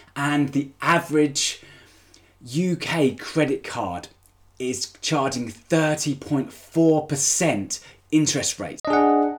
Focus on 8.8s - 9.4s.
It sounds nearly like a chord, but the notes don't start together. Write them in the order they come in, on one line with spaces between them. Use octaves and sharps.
D#5 D4 G#4 F#5